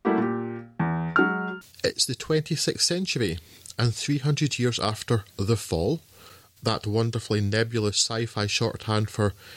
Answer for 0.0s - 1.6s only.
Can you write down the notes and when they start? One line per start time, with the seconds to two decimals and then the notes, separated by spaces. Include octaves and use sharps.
0.05 G3 A3 A#3 E4 F#4 G4
0.18 A#2 G4
0.79 E2
1.16 F#3 G#3 F6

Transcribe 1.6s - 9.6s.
It's the 26th century, and 300 years after The Fall, that wonderfully nebulous sci-fi shorthand for